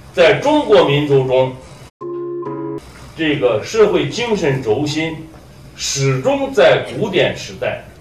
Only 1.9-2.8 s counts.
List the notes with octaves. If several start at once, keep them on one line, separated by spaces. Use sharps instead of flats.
C#3 F4
C#3 E4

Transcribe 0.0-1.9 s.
在中国民族中，